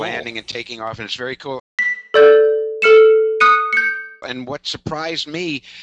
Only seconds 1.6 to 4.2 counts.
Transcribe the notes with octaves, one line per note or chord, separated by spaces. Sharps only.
B6
A4 D5 G6
A4 F6 C#7 E7
D#6 F#6 C#7 D#7
G6 C#7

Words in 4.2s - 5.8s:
And what surprised me